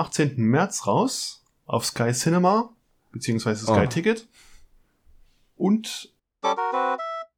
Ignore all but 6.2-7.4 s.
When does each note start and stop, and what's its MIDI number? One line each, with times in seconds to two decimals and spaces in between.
6.44 6.52 55
6.44 6.52 61
6.44 6.52 69
6.44 6.52 86
6.57 6.71 66
6.57 6.71 70
6.73 6.94 60
6.73 6.94 66
6.73 6.94 71
6.99 7.21 76